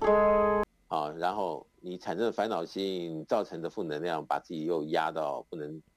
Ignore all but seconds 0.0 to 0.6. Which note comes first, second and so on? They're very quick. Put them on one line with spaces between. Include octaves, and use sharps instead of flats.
A4 G#4 G#3